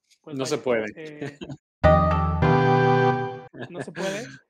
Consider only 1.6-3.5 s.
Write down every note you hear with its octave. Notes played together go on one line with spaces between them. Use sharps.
E2 D#3 F3 D4 G4 D#5
G4 A4
B2 D#3 D4 F4 G4